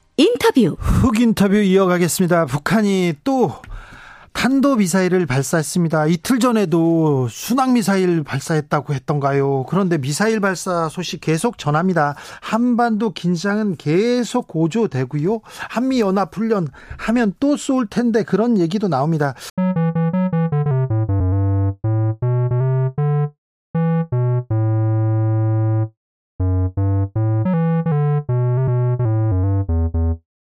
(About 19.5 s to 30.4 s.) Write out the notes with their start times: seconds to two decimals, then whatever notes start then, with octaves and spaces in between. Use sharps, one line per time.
19.58 F#3
19.76 E3
19.95 E3
20.13 F#3
20.33 E3
20.52 D3
20.66 D3
20.71 C3
20.90 A2
21.09 G2
21.20 F#2
21.32 G2
21.84 A2
22.22 B2
22.51 B2
22.60 C3
22.98 D3
23.75 E3
24.12 B2
24.50 A2
26.40 F#2
26.77 G2
27.16 A2
27.45 F#3
27.54 E3
27.86 E3
27.92 D3
28.29 B2
28.57 C3
28.67 B2
28.99 B2
29.05 A2
29.32 F#2
29.43 G2
29.69 E2
29.94 E2